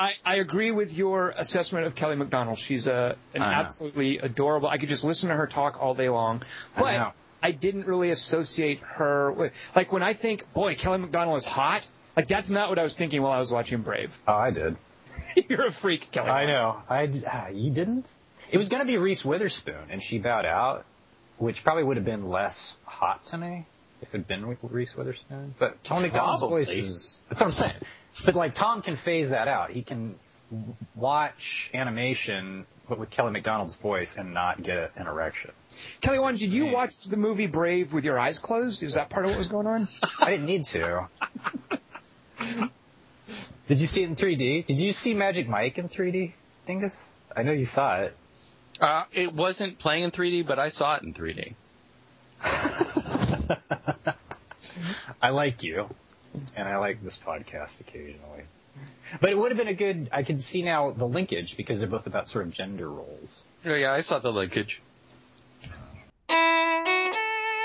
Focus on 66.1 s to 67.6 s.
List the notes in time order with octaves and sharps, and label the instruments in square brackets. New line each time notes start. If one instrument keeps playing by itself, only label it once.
[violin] E4
F#4
A4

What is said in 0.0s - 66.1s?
I, I agree with your assessment of Kelly Macdonald. She's a an absolutely adorable. I could just listen to her talk all day long. But know. I didn't really associate her with like when I think, boy, Kelly Macdonald is hot. Like that's not what I was thinking while I was watching Brave. Oh, I did. You're a freak, Kelly. I know. I ah, you didn't. It was going to be Reese Witherspoon, and she bowed out, which probably would have been less hot to me if it had been with Reese Witherspoon. But Tom McDonald's voice is. That's what I'm saying. But like Tom can phase that out. He can watch animation, but with Kelly Macdonald's voice, and not get an erection. Kelly Wand, did you watch the movie Brave with your eyes closed? Is that part of what was going on? I didn't need to. Did you see it in 3D? Did you see Magic Mike in 3D, Dingus? I know you saw it. Uh, it wasn't playing in 3D, but I saw it in 3D. I like you, and I like this podcast occasionally. But it would have been a good. I can see now the linkage because they're both about sort of gender roles. Oh, yeah, I saw the linkage.